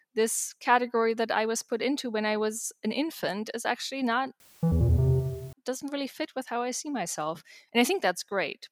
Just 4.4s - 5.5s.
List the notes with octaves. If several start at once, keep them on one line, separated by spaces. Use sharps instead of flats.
E3
E2
A#2
E2
C3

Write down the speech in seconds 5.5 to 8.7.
doesn't really fit with how I see myself. And I think that's great.